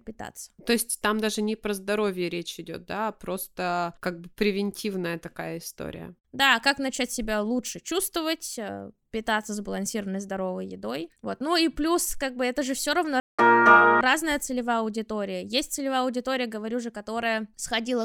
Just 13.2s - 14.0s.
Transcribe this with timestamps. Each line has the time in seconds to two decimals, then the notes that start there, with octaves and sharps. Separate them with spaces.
13.39 A#2 A#3 A#4
13.66 G#3 A#3 A#4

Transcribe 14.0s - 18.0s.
разная целевая аудитория. Есть целевая аудитория, говорю же, которая сходила